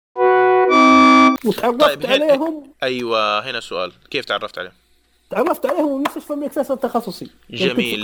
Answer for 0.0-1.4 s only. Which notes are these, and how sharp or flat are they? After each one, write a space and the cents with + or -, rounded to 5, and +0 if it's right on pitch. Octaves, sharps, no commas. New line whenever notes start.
F#4 +0 B4 -5
C4 +0 D#4 +40 D6 -25